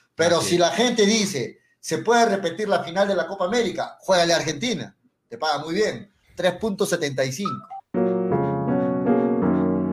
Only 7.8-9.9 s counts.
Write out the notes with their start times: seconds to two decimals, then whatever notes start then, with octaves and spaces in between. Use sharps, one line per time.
7.94 A#2 F#3 A#3
8.30 F2 C#3 G#3
8.67 B2 F#3 C#4 F#4
9.05 B2 A#3 C#4 G#4
9.42 F#2 D#3 A#3 C#4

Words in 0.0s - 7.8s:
Pero Así si es. la gente dice, se puede repetir la final de la Copa América, juégale a Argentina, te paga muy bien, 3.75.